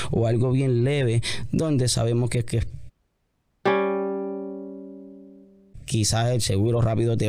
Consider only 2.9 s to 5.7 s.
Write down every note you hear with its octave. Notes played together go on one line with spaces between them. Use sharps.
G3 C#4